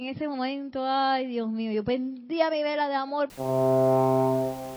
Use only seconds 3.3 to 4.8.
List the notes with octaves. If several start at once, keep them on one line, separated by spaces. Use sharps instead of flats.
C3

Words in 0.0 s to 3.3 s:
en ese momento, ay Dios mío, yo prendía mi vela de amor